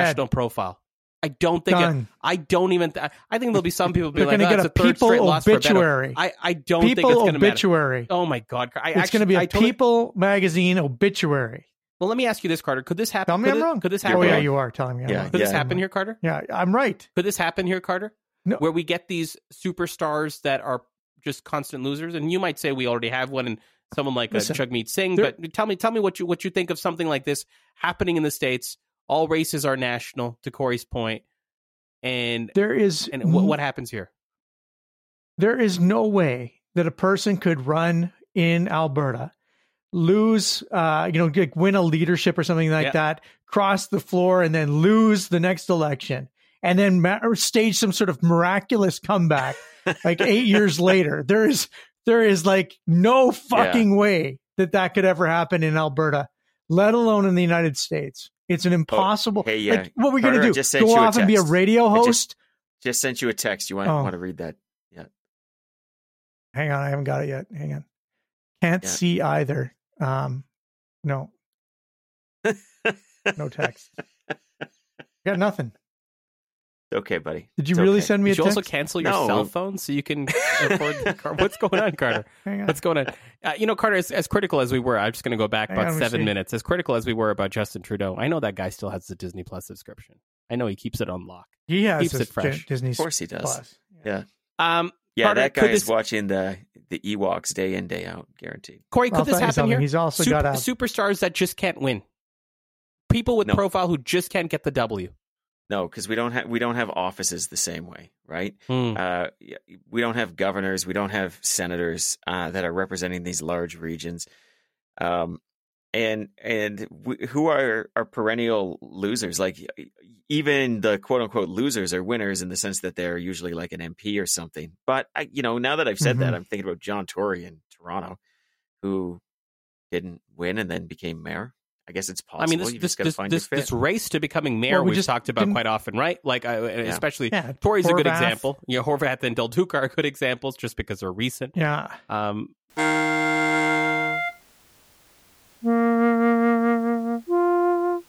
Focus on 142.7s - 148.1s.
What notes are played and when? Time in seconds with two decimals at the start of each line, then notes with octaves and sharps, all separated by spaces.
142.78 D#3 F5
145.63 A#3
147.28 F4